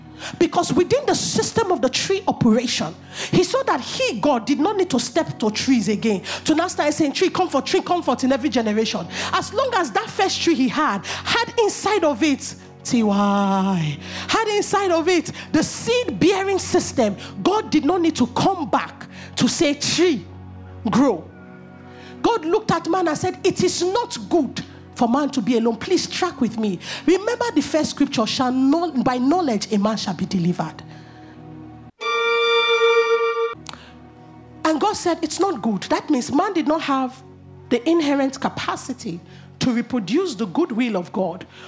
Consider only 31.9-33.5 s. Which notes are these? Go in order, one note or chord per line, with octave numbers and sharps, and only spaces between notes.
A#4 D6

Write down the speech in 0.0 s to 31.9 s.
Because within the system of the tree operation, he saw that he, God, did not need to step to trees again to now start saying, Tree, comfort, tree, comfort in every generation. As long as that first tree he had had inside of it TY had inside of it the seed bearing system, God did not need to come back to say, Tree, grow. God looked at man and said, It is not good for man to be alone. Please track with me. Remember the first scripture shall not by knowledge a man shall be delivered.